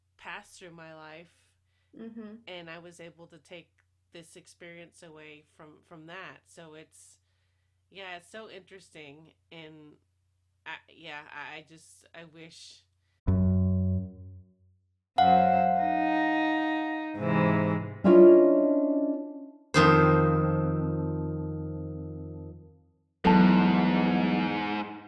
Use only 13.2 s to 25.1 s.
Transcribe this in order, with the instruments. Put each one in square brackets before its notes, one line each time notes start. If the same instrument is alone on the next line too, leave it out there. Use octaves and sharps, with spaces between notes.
[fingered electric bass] F#2
[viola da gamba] F#2 C5 [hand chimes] F5 F#5
[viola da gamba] D#4
G#2 C3 E3
[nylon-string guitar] C#4 D4 E4 F4 C#5 D#5
[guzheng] F2 D#3 C5
[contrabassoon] E2 [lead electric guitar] G#2 [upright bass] F#3 G3 [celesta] A4 A5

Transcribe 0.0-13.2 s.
passed through my life, mm-hmm. and I was able to take this experience away from from that. So it's yeah, it's so interesting, and I, yeah, I just I wish,